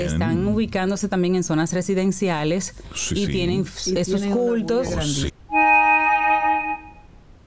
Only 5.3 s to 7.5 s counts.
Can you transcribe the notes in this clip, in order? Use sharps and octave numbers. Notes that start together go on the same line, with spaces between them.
D#4 G#5